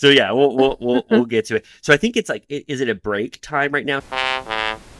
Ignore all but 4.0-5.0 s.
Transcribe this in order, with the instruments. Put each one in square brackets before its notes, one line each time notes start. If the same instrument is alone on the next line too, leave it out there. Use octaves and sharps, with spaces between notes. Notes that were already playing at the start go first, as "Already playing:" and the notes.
[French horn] C3
A2